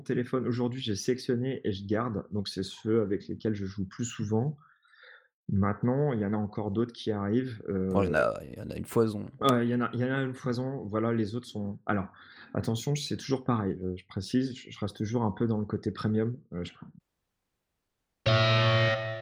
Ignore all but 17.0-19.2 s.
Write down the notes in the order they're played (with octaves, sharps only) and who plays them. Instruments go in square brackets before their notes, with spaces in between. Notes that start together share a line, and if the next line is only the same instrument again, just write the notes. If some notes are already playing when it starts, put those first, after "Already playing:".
[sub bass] A#2 [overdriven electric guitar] C#5 E5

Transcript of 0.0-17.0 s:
téléphone, aujourd'hui, j'ai sélectionné et je garde. Donc, c'est ceux avec lesquels je joue plus souvent. Maintenant, il y en a encore d'autres qui arrivent. Euh, il, y en a, il, y en a, une foison. il, y en a, il y en a une foison. Voilà, les autres sont. Alors, attention, c'est toujours pareil. Je, précise, je reste toujours un peu dans le côté premium euh,